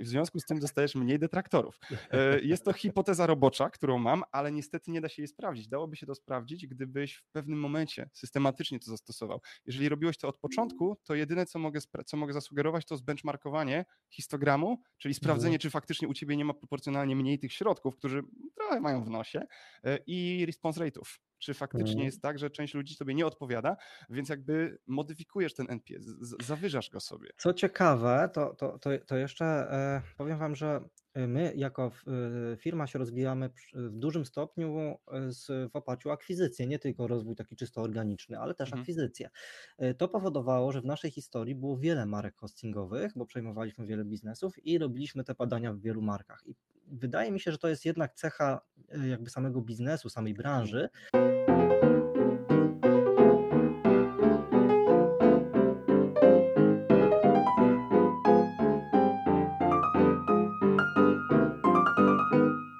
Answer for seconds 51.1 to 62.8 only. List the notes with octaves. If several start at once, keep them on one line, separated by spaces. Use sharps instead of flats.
B2 B3 C5
F2 C3 F3 B3
G#4
C5
D#2 D#3 B3 B4
B2 G#3 C4
G2 D#3 B3
B2 B3 C5
B4
G4
D2 C3 F3 G#3 B3 G#4
D#2 D#3 B3
C2 B2 B3 G4
D2 D3 G#3
B2 G3 B3 G#4
G#4
D#2 D3 F3 B4
D2 D3 F3 G#3 B3
D2 C3 G3 C4
G2 D3 G3 C4
D5
G2 F3 G#3 C4 C5
G#2 D#3 G#3 C4
C2 C3 D#3 B4
G#4
D#5
G#2 D#3 G3 B3 F5
G5
B5
C2 B2 B3
G2 F3 G#3 B3
G#2 F3 G#3 B3 G#5
D2 D3 G#3
G#2 G3 C4 G5
F2 D3 G3
F2 D3 F3 F5
D6
D#6
F2 D3 G3 B3
G#2 F3 G#3 D#6
G2 D3 G3
F6
G2 D3 G#3 B3 D#6
D2 C3 D#3 B3
G2 F3 C4 C6
D6
F6
G2 D3 G3 B3 D#6
D6
D#6
G#2 D#3 B3